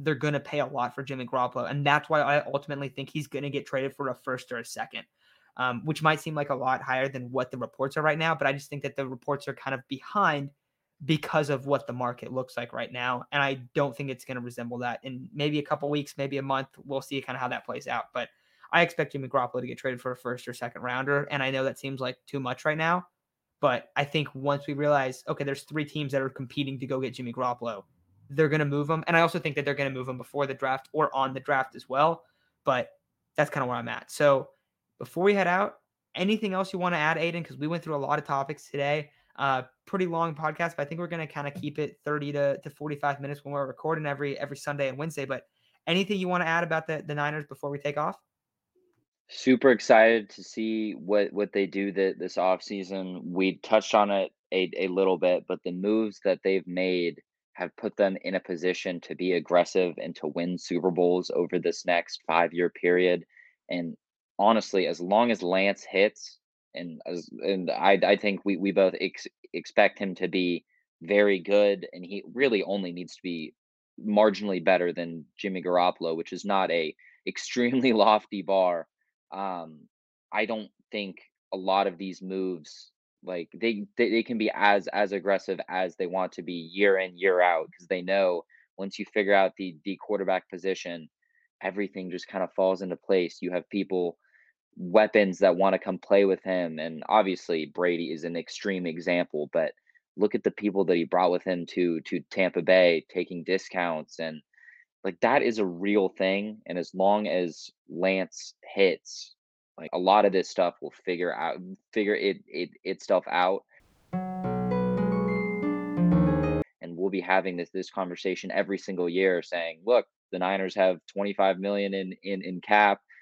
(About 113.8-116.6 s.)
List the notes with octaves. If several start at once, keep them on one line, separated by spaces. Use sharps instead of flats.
F#3
B1
B4
G#3
C#6
C7
D4
F3
D#2
G#4
D#5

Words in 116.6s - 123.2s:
and we'll be having this this conversation every single year saying look the niners have 25 million in in in cap